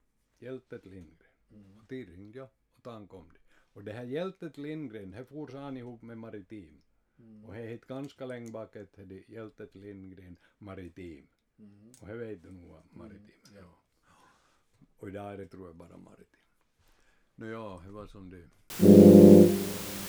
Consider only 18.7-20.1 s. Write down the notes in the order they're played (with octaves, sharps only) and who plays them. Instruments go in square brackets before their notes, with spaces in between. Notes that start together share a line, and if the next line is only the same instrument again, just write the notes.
[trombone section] G2 F3 G#3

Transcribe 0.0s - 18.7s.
Hjält ett Lindgren. Och dit ringde jag och då kom det. Och det här Hjältet Lindgren, det for han ihop med Maritim. Och det hette ganska länge bak att det Hjältet Lindgren Maritim. Och det vet du nog vad Maritim är. Ja. Och idag är det tror jag bara Maritim. Nå ja, det var som det